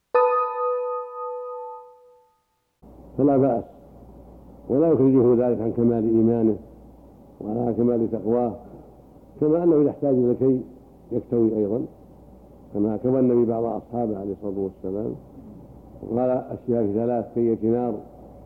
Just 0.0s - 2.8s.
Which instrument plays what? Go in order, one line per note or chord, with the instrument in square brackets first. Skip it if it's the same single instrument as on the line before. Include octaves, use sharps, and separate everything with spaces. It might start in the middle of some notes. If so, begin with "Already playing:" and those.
[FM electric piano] B4 A5 D#6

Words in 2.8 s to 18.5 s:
فلا بأس. ولا يخرجه ذلك عن كمال إيمانه وعلى كمال تقواه كما أنه إذا احتاج إلى كي يكتوي أيضا كما كما النبي بعض أصحابه عليه الصلاة والسلام وقال أشياء في ثلاث كي نار